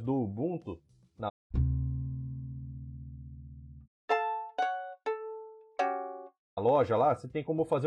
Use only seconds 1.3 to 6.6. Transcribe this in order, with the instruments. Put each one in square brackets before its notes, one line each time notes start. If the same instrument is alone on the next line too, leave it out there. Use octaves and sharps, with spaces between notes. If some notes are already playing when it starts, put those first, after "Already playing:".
[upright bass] D2 C3
[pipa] A4 F5 A5
C#5 F#5
A4
C#4 F#4 G4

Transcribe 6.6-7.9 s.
loja lá, você tem como fazer